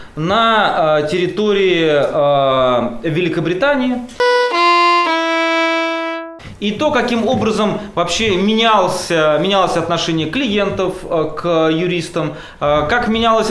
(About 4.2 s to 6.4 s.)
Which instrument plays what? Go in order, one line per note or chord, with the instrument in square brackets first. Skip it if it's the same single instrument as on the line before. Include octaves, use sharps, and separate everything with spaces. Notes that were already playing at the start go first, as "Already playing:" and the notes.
Already playing: [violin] B4
F4
E4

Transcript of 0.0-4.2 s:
на а, территории а, Великобритании